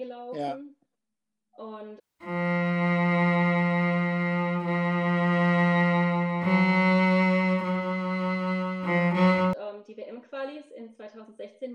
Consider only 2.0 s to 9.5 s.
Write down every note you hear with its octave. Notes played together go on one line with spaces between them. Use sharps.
F3
F3
F#3
F#3
F3
F#3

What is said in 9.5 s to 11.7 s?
ähm, die WM-Qualis in 2016